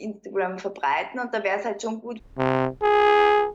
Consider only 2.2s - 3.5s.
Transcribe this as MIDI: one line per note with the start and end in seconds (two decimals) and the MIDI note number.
2.38 2.67 48
2.82 3.48 68